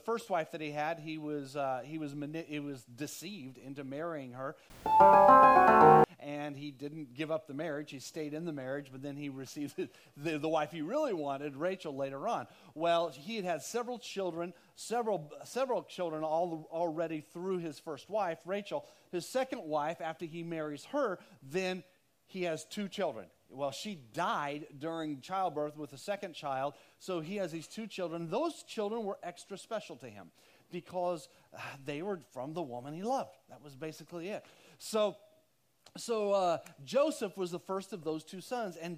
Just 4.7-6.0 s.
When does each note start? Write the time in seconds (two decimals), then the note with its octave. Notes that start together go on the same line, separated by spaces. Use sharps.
4.86 A5
5.00 G3
5.13 G#5
5.28 C4
5.43 G#5
5.56 F#4
5.67 A3
5.81 D#3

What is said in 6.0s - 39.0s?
And he didn't give up the marriage. He stayed in the marriage, but then he received the, the wife he really wanted, Rachel, later on. Well, he had had several children, several, several children all, already through his first wife, Rachel. His second wife, after he marries her, then he has two children. Well, she died during childbirth with a second child, so he has these two children. Those children were extra special to him because uh, they were from the woman he loved. That was basically it. So, so uh, Joseph was the first of those two sons, and